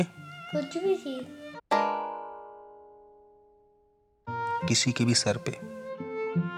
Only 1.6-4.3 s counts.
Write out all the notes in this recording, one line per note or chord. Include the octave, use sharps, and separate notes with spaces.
G#3 D4 F4 A#4 B4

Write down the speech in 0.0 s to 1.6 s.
कुछ भी थी।